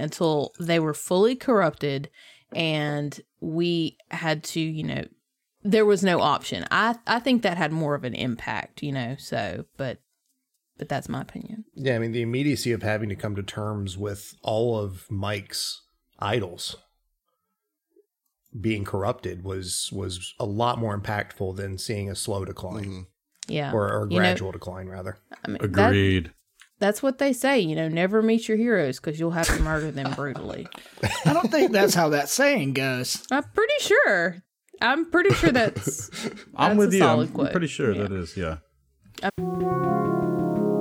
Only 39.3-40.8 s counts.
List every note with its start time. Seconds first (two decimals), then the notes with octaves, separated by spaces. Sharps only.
39.38 F3 F#4
39.54 F3
39.60 F#4
39.71 C#3
39.84 F4
39.89 G#3
40.05 F3 E4
40.22 F3 D#4
40.39 F3 D#4
40.56 G#3 C#4